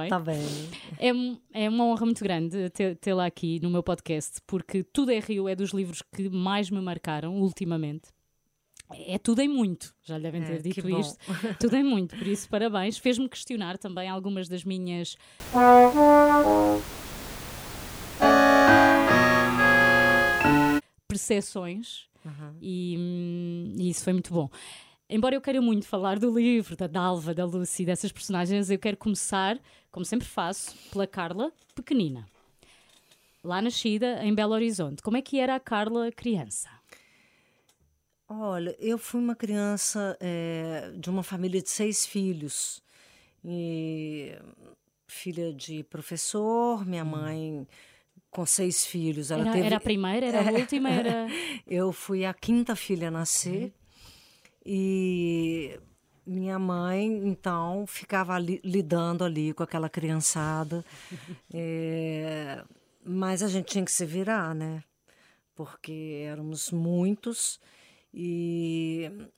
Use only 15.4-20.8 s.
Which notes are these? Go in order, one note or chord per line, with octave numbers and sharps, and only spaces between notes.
B3
D4
G#2
A3 C#4 D5 D#5 F#5 G#5
A2 G5
F2 B2 C#5 D#5
F3 G#4 C#5
D3 A5 E7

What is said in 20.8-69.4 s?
percepções uhum. e, hum, e isso foi muito bom. Embora eu queira muito falar do livro, da Dalva, da Lucy, dessas personagens, eu quero começar, como sempre faço, pela Carla pequenina. Lá nascida, em Belo Horizonte. Como é que era a Carla criança? Olha, eu fui uma criança é, de uma família de seis filhos. E filha de professor, minha hum. mãe com seis filhos. Ela era, teve... era a primeira, era a última? Era... eu fui a quinta filha a nascer. Uhum. E minha mãe, então, ficava ali, lidando ali com aquela criançada. é, mas a gente tinha que se virar, né? Porque éramos muitos e